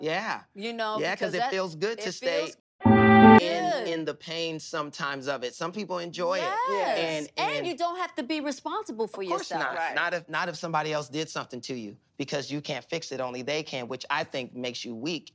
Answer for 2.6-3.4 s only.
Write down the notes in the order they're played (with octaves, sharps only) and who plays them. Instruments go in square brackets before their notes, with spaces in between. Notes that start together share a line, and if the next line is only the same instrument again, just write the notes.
[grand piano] A2 [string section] G4
[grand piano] A3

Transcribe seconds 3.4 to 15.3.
in in the pain sometimes of it. Some people enjoy Yes. it. And, And, you don't have to be responsible for Of course yourself. not. Not if not if somebody else did something to you because you can't fix it. Only they can, which I think makes you weak.